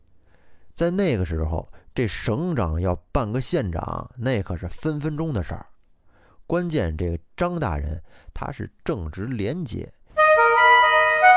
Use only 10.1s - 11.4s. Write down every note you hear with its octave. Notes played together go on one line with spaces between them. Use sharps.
D#5
A#4
B5
D#5
F#5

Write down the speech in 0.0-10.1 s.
在那个时候，这省长要办个县长，那可是分分钟的事儿。关键这个张大人他是正直廉洁，